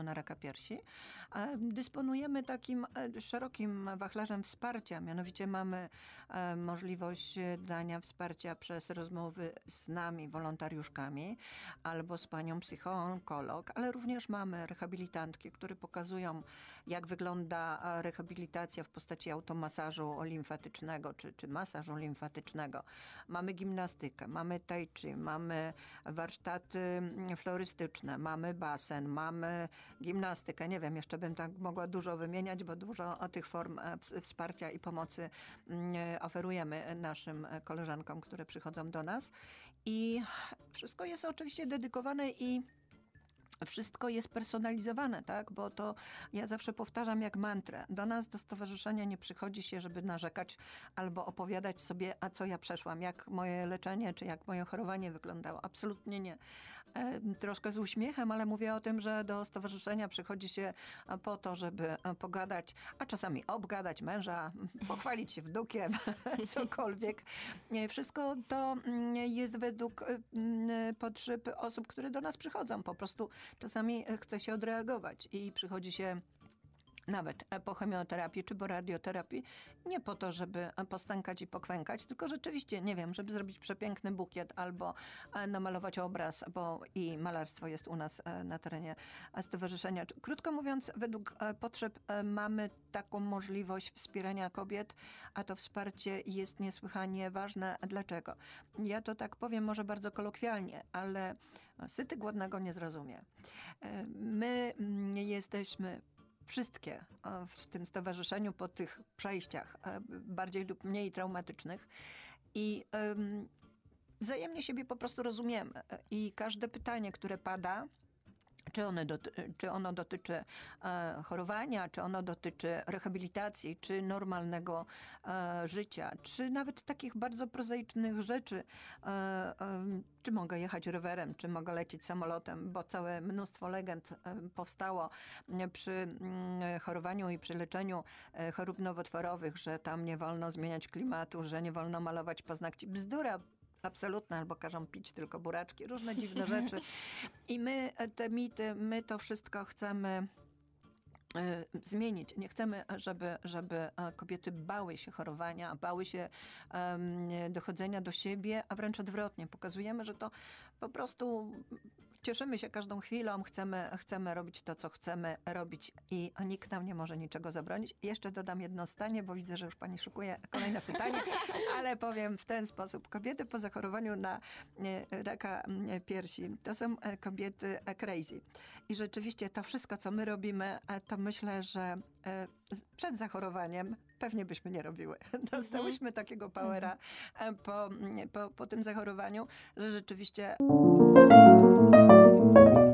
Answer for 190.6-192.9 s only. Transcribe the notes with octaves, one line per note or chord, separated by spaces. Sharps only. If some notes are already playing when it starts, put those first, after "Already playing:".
Already playing: C#4
D3
F3
A#3
C#4 C5
A2 F5
F#3
A#3
A2
A2 D#5
F#3 D5
A#3
A2
E2 C#5
D#5
B2 D5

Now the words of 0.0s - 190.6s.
na raka piersi, dysponujemy takim e, szerokim wachlarzem wsparcia. Mianowicie mamy e, możliwość dania wsparcia przez rozmowy z nami, wolontariuszkami, albo z panią psychoonkolog, ale również mamy rehabilitantki, które pokazują, jak wygląda e, rehabilitacja w postaci automasażu limfatycznego, czy, czy masażu limfatycznego. Mamy gimnastykę, mamy tai chi, mamy warsztaty mm, florystyczne, mamy basen, mamy gimnastykę. Nie wiem, jeszcze bym tak mogła dużo wymieniać, bo dużo tych form e, ws- wsparcia i pomocy mm, e, oferujemy naszym e, koleżankom, które przychodzą do nas. I wszystko jest oczywiście dedykowane i wszystko jest personalizowane, tak? Bo to ja zawsze powtarzam jak mantrę. Do nas, do stowarzyszenia nie przychodzi się, żeby narzekać albo opowiadać sobie, a co ja przeszłam, jak moje leczenie, czy jak moje chorowanie wyglądało. Absolutnie nie. E, troszkę z uśmiechem, ale mówię o tym, że do stowarzyszenia przychodzi się e, po to, żeby e, pogadać, a czasami obgadać męża, pochwalić się wnukiem, cokolwiek. Wszystko to mm, jest według mm, potrzeb osób, które do nas przychodzą. Po prostu czasami e, chce się odreagować i przychodzi się nawet po chemioterapii czy po radioterapii, nie po to, żeby postękać i pokwękać, tylko rzeczywiście, nie wiem, żeby zrobić przepiękny bukiet albo e, namalować obraz, bo i malarstwo jest u nas e, na terenie e, stowarzyszenia. Krótko mówiąc, według potrzeb mamy taką możliwość wspierania kobiet, a to wsparcie jest niesłychanie ważne. Dlaczego? Ja to tak powiem może bardzo kolokwialnie, ale syty głodnego nie zrozumie. My mm, jesteśmy wszystkie e, w tym stowarzyszeniu po tych przejściach, e, bardziej lub mniej traumatycznych. I em, wzajemnie siebie po prostu rozumiemy. E, I każde pytanie, które pada, czy, one czy ono dotyczy e, chorowania, czy ono dotyczy rehabilitacji, czy normalnego e, życia, czy nawet takich bardzo prozaicznych rzeczy, e, em, czy mogę jechać rowerem, czy mogę lecieć samolotem, bo całe mnóstwo legend e, powstało e, przy mm, chorowaniu i przy leczeniu e, chorób nowotworowych, że tam nie wolno zmieniać klimatu, że nie wolno malować paznokci. Bzdura absolutna, albo każą pić tylko buraczki, różne dziwne rzeczy. I my e, te mity, my to wszystko chcemy e, zmienić. Nie chcemy, żeby, żeby e, kobiety bały się chorowania, bały się em, dochodzenia do siebie, a wręcz odwrotnie. Pokazujemy, że to po prostu cieszymy się każdą chwilą, chcemy, chcemy robić to, co chcemy robić i nikt nam nie może niczego zabronić. Jeszcze dodam jedno zdanie, bo widzę, że już pani szukuje kolejne pytanie, ale powiem w ten sposób. Kobiety po zachorowaniu na e, raka m, piersi to są e, kobiety e, crazy. I rzeczywiście to wszystko, co my robimy, e, to myślę, że e, przed zachorowaniem pewnie byśmy nie robiły. Dostałyśmy takiego powera e, po, m, po, po tym zachorowaniu, że rzeczywiście